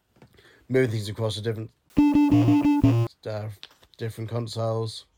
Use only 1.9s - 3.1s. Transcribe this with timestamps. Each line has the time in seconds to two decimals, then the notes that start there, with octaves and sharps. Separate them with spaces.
1.98 D4
2.15 D4
2.31 A#2 D4
2.48 D4
2.64 D4
2.83 A#2 C#4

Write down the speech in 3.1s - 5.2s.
uh, different consoles.